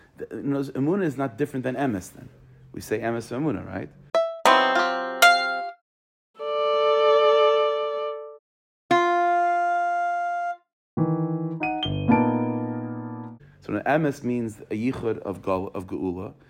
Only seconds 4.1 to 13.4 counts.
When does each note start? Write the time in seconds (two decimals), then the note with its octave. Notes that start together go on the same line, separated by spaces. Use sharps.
4.15 E5
4.45 F#3 B3 C4 D#4 E4
4.75 F4 G4
5.22 F5
6.41 A4 D5
8.91 F4 F5
10.97 D#3 E3
11.60 D#4 F#5 D#7
11.83 G1 G7
12.08 A#2 A#3 B3 D#4 A5 D7